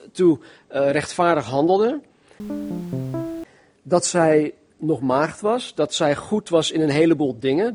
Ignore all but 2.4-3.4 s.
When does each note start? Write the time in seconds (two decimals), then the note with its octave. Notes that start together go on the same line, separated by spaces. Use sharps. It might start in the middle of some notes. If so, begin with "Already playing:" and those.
Already playing: G#3
2.50 D4
2.71 F3
2.93 C3
3.14 E4